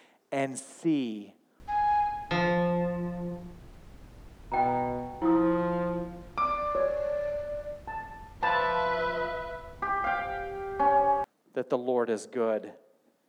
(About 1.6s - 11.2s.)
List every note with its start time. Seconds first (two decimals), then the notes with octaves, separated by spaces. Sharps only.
1.68 G#5
2.31 F3
4.52 B2 G5 A#5
5.22 F3 E4 D#6
6.38 D5 D6
6.75 C#5
7.88 A5
8.43 F3 B4 E5 A5 B5
9.82 G4
10.04 F5 G5
10.79 C#4